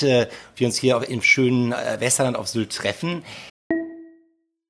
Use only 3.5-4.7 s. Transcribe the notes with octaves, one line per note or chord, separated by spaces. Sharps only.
E4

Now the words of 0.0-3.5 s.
äh, Wir uns hier im schönen äh, Westerland auf Sylt treffen.